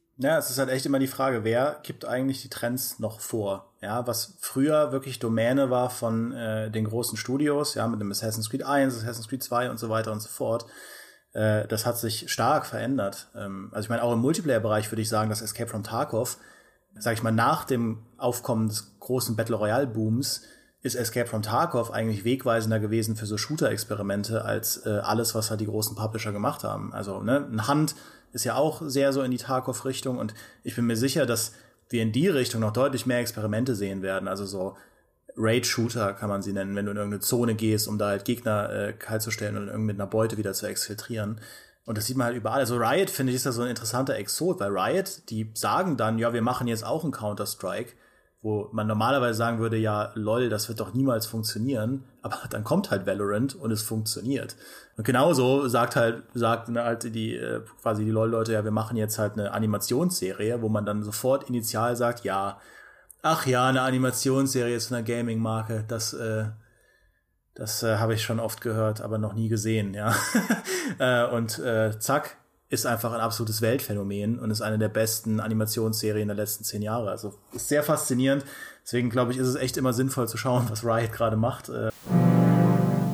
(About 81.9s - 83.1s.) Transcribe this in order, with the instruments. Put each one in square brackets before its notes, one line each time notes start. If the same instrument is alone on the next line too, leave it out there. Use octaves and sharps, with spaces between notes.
[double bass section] B2 D3 E3 F3 G3 B3